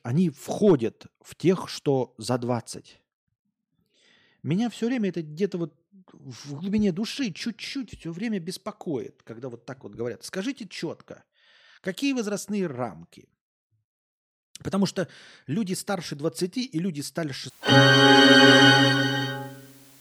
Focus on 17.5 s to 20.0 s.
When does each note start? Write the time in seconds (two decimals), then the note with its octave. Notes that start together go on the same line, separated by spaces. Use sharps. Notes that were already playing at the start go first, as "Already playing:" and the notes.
17.65 C3 C#4 G#4 F#6 G6 A#6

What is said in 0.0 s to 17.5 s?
они входят в тех, что за 20. Меня все время это где-то вот в глубине души чуть-чуть все время беспокоит, когда вот так вот говорят. Скажите четко, какие возрастные рамки? Потому что люди старше 20 и люди старше